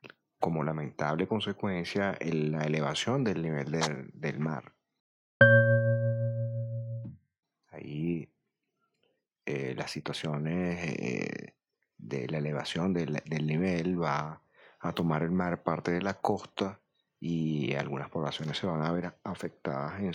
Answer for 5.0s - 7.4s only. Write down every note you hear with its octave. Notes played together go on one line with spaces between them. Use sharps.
A#2 C#5 G6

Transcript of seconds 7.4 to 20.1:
Ahí eh, las situaciones eh, de la elevación del, nivel va a tomar el mar parte de la costa y algunas poblaciones se van a ver afectadas en